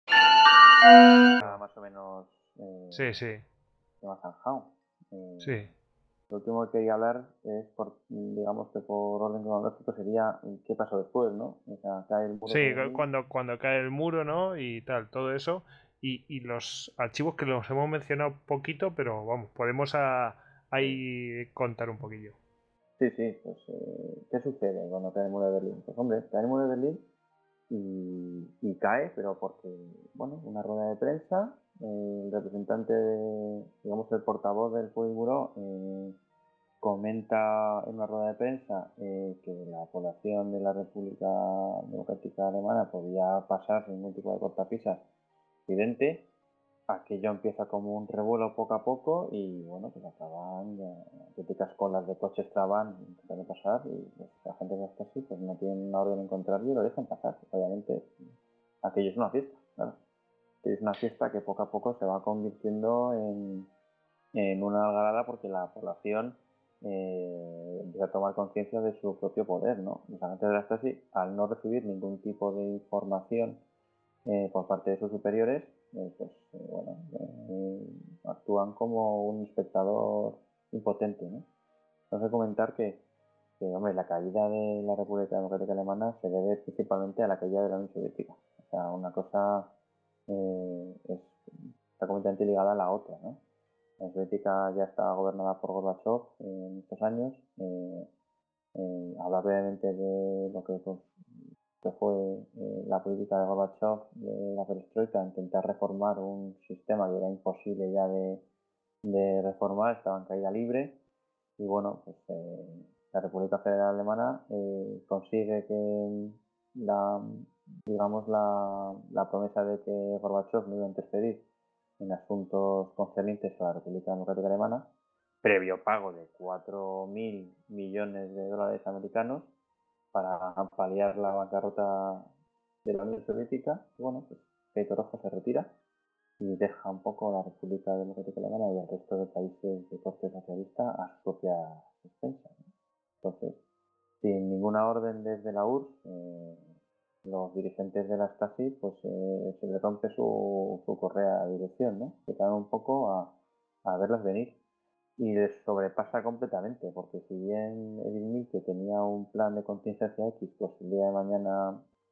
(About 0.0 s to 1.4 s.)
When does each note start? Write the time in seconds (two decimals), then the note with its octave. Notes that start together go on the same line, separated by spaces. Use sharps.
0.12 A5 F6 F#6 A6
0.45 D6 G6 A#6
0.82 B3 F5 G6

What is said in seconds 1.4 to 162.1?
está más o menos. Eh, sí, sí. Más zanjado. sí. Lo último que quería hablar es, por, digamos que por orden cronológico, sería qué pasó después, ¿no? O sea, cae el muro. Sí, cuando, cuando cae el muro, ¿no? Y tal, todo eso. Y, y los archivos que los hemos mencionado poquito, pero vamos, podemos a, ahí contar un poquillo. Sí, sí, pues eh, ¿qué sucede cuando cae el muro de Berlín? Pues hombre, cae el muro de Berlín y, cae, pero porque, bueno, una rueda de prensa, eh, el representante, digamos, el portavoz del Politburo eh, comenta en una rueda de prensa que la población de la República Democrática Alemana podía pasar sin ningún tipo de cortapisas evidente aquello empieza como un revuelo poco a poco y bueno, pues acaban típicas colas de coches traban intentando pasar y pues, la gente está así pues no tienen una orden en contra y lo dejan pasar. Obviamente aquello es una fiesta, claro. Es una fiesta que poco a poco se va convirtiendo en, en una algarada porque la población eh, empieza a tomar conciencia de su propio poder, ¿no? Los agentes de la Stasi, al no recibir ningún tipo de información eh, por parte de sus superiores, eh, pues eh, bueno, eh, actúan como un espectador impotente. ¿no? Entonces comentar que, la caída de la República Democrática Alemana se debe principalmente a la caída de la Unión Soviética. O sea, una cosa es, está completamente ligada a la otra, ¿no? La soviética ya está gobernada por Gorbachev en estos años. Eh, brevemente de lo que, pues, que fue eh, la política de Gorbachev, de la perestroika, intentar reformar un sistema que era imposible ya de, de reformar, estaba en caída libre. Y bueno, pues la República Federal Alemana consigue que la, digamos, la, la promesa de que Gorbachev no iba a interferir en asuntos concernientes a la República Democrática Alemana, previo pago de 4.000 millones de dólares americanos para paliar la bancarrota de la Unión Soviética. Bueno, pues Peito Rojo se retira y deja un poco la República Democrática Alemana y al resto de países de corte socialista a su propia defensa. Entonces, sin ninguna orden desde la URSS, eh, los dirigentes de la Stasi, pues eh, se le rompe su, su, correa de dirección, ¿no? Se quedan un poco a, a verlas venir. Y les sobrepasa completamente, porque si bien Edil que tenía un plan de contingencia X, pues el día de mañana